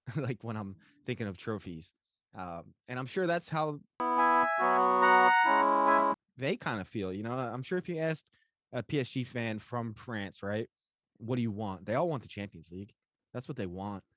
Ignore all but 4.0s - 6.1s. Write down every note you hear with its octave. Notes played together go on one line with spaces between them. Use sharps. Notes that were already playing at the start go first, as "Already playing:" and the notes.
Already playing: B3 E4
E5 G#5
F#3 B3 F#4
F#5 A#5
G#3 C#4 E4
E5 G#5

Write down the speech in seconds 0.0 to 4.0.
like when I'm thinking of trophies. Um, and I'm sure that's how